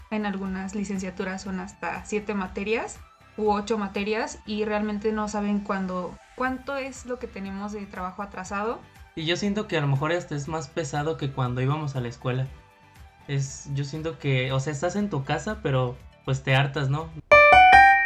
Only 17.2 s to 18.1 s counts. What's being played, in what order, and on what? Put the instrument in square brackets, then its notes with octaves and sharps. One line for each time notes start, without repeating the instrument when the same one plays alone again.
[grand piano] D5 [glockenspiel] D7
[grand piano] F#5
[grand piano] G5 [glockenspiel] A#6